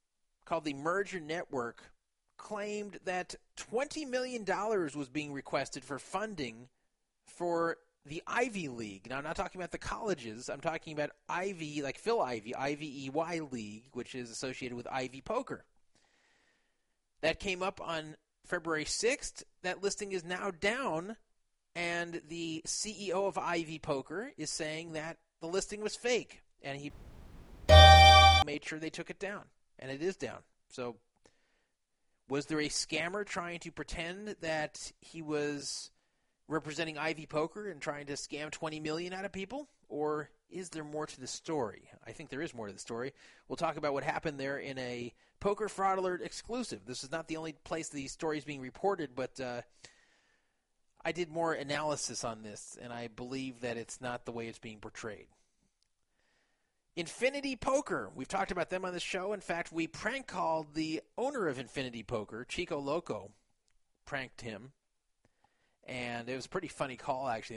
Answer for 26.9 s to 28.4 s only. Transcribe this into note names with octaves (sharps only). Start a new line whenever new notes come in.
E2 D#5 G5 D6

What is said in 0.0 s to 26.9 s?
called the Merger Network claimed that $20 million was being requested for funding for the Ivey League. Now, I'm not talking about the colleges. I'm talking about Ivey, like Phil Ivey, I-V-E-Y League, which is associated with Ivey Poker. That came up on February 6th. That listing is now down, and the CEO of Ivey Poker is saying that the listing was fake and he